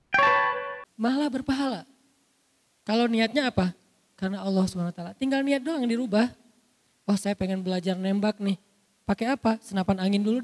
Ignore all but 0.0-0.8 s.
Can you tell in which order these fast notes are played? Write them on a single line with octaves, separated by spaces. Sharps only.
G5 C#5 A5 B4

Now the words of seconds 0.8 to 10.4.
Malah berpahala. Kalau niatnya apa? Karena Allah SWT. Tinggal niat doang yang dirubah. Oh saya pengen belajar nembak nih. Pakai apa? Senapan angin dulu